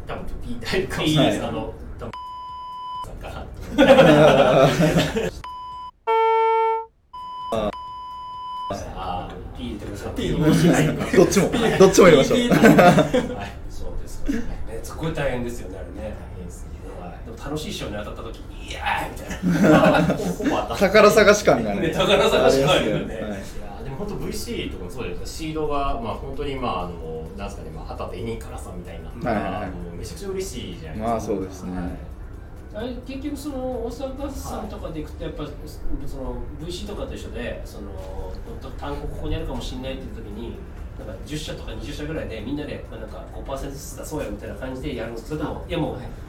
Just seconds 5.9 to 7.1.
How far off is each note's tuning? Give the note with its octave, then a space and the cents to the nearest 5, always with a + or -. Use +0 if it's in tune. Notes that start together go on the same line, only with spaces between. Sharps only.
A4 +35